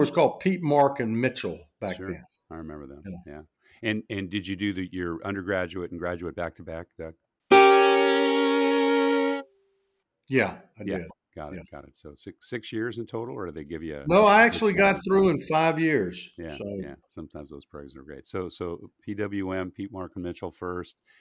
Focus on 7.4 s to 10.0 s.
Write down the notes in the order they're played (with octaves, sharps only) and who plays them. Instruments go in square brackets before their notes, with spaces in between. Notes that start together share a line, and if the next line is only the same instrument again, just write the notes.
[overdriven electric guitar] C#4 [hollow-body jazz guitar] G4 [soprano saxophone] A#4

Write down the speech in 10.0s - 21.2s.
Yeah, I Yeah. did. Got it. Yeah. Got it. So six six years in total, or do they give you? a- No, I actually got through in five years. Yeah, so yeah. Sometimes those programs are great. So, so PWM, Peat Marwick Mitchell first,